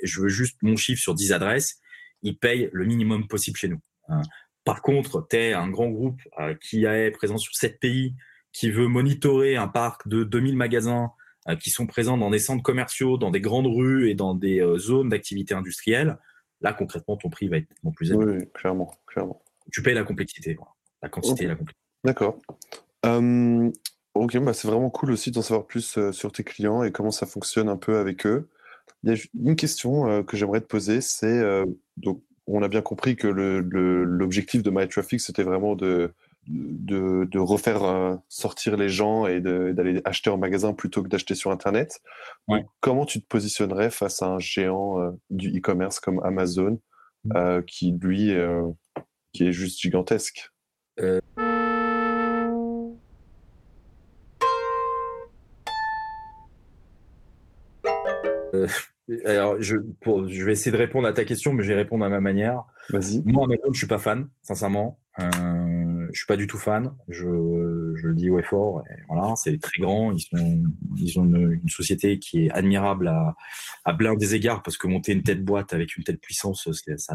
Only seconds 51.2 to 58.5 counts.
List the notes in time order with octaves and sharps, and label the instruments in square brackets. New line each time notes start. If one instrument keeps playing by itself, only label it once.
[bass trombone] A#3 [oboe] A4
[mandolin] A#4 C5
A5
[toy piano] G#4 A#4 E5 F#5 G5 B5
C#5 D#5 D6
E4 G#4 C#5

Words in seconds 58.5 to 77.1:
Alors, je, pour, je vais essayer de répondre à ta question, mais je vais répondre à ma manière. Vas-y. Moi, Amazon, je suis pas fan, sincèrement. Je suis pas du tout fan. Je, je le dis haut et fort. Et voilà, c'est très grand. Ils sont, ils ont une, une, société qui est admirable à, à plein des égards parce que monter une telle boîte avec une telle puissance, ça